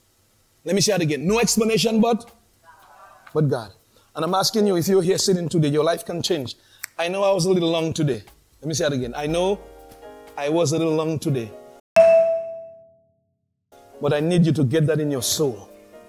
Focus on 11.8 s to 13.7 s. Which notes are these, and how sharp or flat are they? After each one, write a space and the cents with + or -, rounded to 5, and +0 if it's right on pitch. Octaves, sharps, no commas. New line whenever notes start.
E5 +0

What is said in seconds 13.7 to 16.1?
but I need you to get that in your soul.